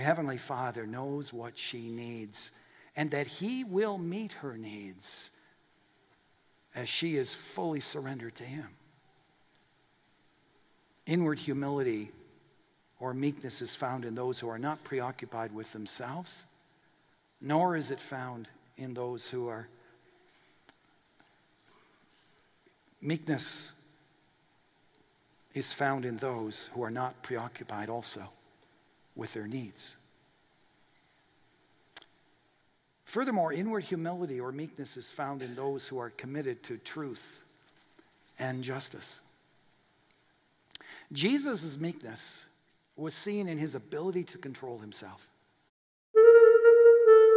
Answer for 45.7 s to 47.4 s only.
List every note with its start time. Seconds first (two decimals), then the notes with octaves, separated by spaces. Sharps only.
46.16 A4
46.23 A#4
46.34 A#4
46.43 A4
46.64 A#4
46.85 A#4
47.05 A4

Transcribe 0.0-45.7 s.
heavenly Father knows what she needs and that He will meet her needs as she is fully surrendered to Him. Inward humility or meekness is found in those who are not preoccupied with themselves, nor is it found in those who are. Meekness is found in those who are not preoccupied also with their needs. Furthermore, inward humility or meekness is found in those who are committed to truth and justice. Jesus' meekness was seen in his ability to control himself